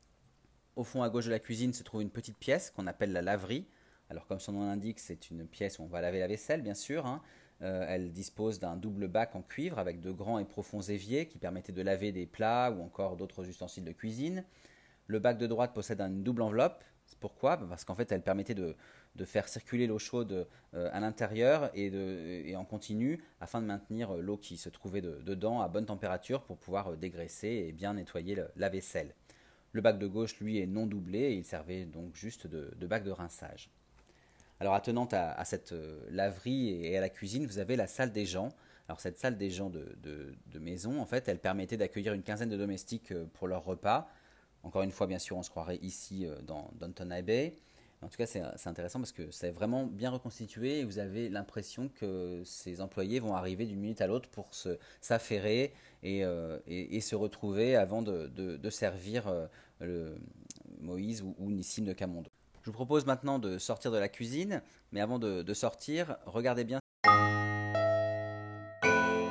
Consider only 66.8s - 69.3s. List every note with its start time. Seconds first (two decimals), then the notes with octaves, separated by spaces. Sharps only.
67.04 G#2 G#5 D#6 A#6 C7
67.75 E5
68.83 F2 A2 B4 F#6 C#7 D7